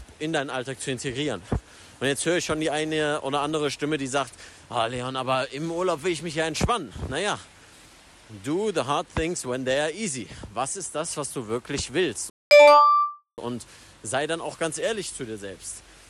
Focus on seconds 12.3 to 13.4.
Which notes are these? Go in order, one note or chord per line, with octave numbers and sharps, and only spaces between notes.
D5
A5
D6